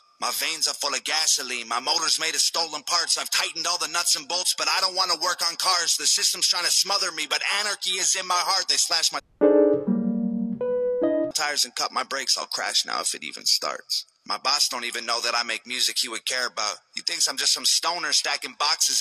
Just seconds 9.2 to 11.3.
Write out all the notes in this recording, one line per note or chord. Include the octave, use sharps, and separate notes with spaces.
D4 D#4 G#4 A4 C5 D5
F#3 G3 A#3
B4
D4 E4 D#5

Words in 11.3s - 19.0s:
tires and cut my brakes. I'll crash now if it even starts. My boss don't even know that I make music he would care about. He thinks I'm just some stoner stacking boxes